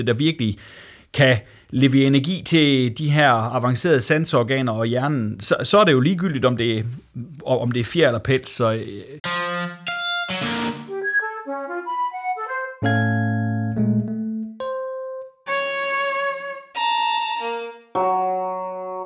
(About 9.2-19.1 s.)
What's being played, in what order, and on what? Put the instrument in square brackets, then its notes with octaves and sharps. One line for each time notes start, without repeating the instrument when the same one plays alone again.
[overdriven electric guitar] F3
F5
F#3
D3 A#3
[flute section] G4
G#6
A4
C#4
F4
B5
F#5
A4
C5
[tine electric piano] A2 A3 C#4 A4 F5 G#6
A#2 G#3 A3
A3
C5
[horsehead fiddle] C#5
[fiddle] A5 A#5
A#3
[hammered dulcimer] F#3